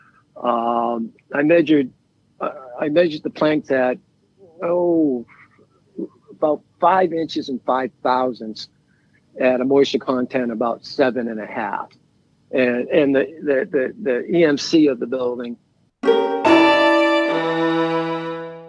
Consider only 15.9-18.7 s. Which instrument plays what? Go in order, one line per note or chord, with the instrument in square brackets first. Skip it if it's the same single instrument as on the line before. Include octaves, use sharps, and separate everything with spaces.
[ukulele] C#4 G4 A#4
[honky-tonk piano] E4 D#5 A5 [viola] D5
[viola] E3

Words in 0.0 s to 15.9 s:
Um, I measured uh, I measured the planks at oh about five inches and five thousandths at a moisture content about seven and a half. And and the, the, the, the EMC of the building